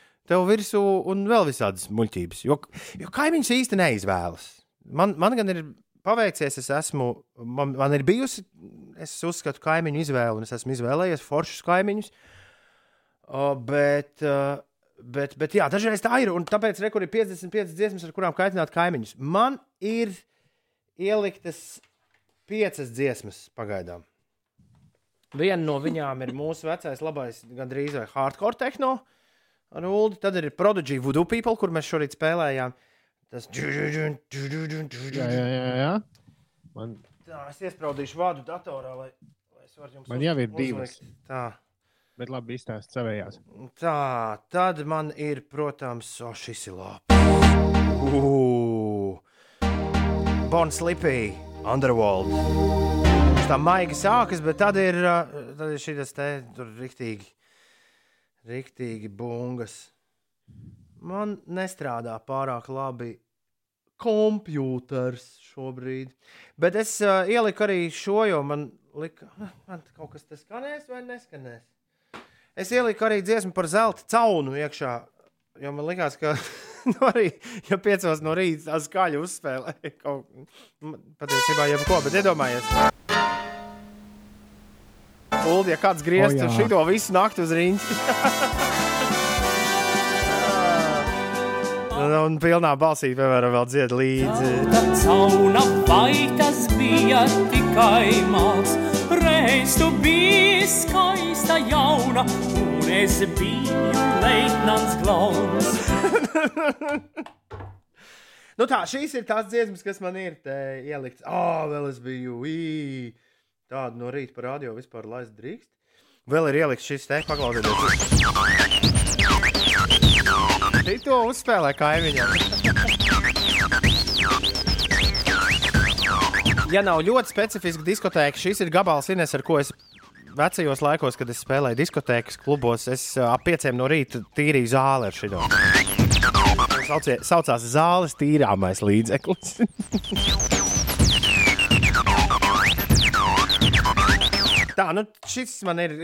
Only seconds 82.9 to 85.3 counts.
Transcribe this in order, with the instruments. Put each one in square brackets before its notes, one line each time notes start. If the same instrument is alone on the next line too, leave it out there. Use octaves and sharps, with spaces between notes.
[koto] G#3 D5 D#5 F5 A#5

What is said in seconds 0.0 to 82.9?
tev virsū un vēl visādas muļķības. Jo, jo kaimiņš īsti neizvēlas. Man, man gan ir paveicies, es esmu, man, man ir bijusi, es uzskatu, kaimiņu izvēle, un es esmu izvēlējies foršus kaimiņus. O, bet, uh, bet, bet jā, dažreiz tā ir. Un tāpēc re, kur ir 55 dziesmas, ar kurām kaitināt kaimiņus. Man ir ieliktas piecas dziesmas pagaidām. Viena no viņām ir mūsu vecais, labais, gandrīz vai hardcore tehno ar Ulu. Tad ir Prodigy Voodoo People, kur mēs šorīt spēlējām. Tas Jā, jā, jā. jā. Man, Tā, es iespraudīšu vārdu datorā, lai, lai es varu jums man jau ir uzlikt. divas. Tā. Bet labi, izstāst savējās. Tā, tad man ir, protams, o, šis ir labi. Bon Slippy, Underworld. Tā maigi sākas, bet tad ir, tad ir šis te tur riktīgi, riktīgi bungas. Man nestrādā pārāk labi kompjuters šobrīd. Bet es uh, ieliku arī šo, jo man lika, "Ah, man kaut kas tas skanēs vai neskanēs. Es ieliku arī dziesmu par zelta caunu iekšā, jo man likās, ka nu, arī, ja piecos no rīta tā skaļi uzspēlē kaut ko, patiesībā jebko, bet iedomājies,